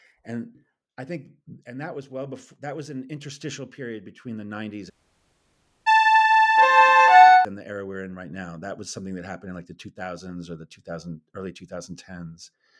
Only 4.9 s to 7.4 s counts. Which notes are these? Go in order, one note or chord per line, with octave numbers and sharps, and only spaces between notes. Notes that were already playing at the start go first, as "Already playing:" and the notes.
A5
C5
F#5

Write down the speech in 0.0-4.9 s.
And I think, and that was well before, that was an interstitial period between the 90s